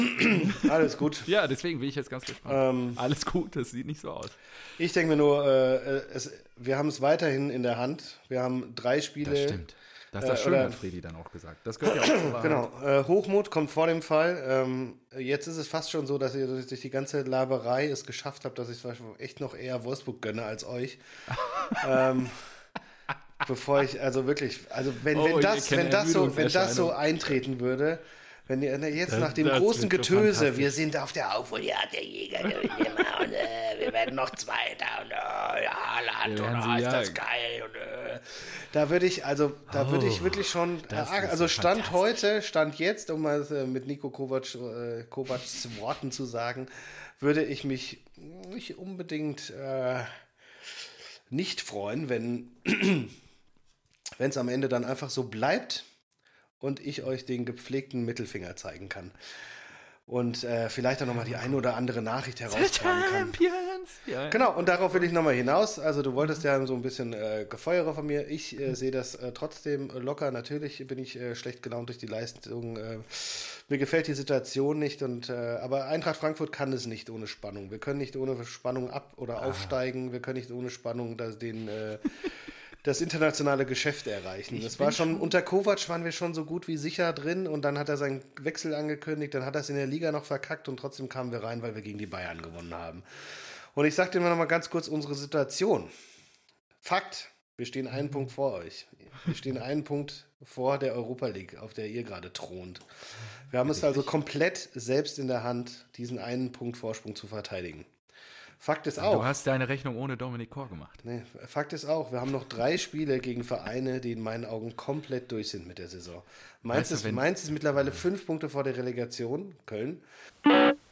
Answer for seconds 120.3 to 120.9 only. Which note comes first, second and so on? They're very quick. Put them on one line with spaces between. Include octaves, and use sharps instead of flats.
D4 B4 C#5